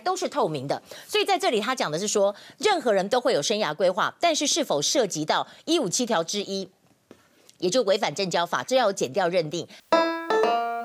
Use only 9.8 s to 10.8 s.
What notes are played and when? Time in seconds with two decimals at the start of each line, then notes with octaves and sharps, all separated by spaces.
9.92 E4
10.30 A4
10.43 A#3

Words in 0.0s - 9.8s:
都是透明的，所以在这里他讲的是说，任何人都会有生涯规划，但是是否涉及到一五七条之一？也就违反证交法，这要检调认定。